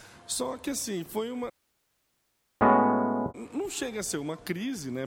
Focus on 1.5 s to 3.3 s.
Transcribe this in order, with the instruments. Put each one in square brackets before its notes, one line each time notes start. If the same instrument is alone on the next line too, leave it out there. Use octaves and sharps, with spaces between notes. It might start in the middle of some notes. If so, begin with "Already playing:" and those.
[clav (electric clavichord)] A2 G#3 B3 C#4 F#4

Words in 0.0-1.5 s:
Só que assim, foi uma.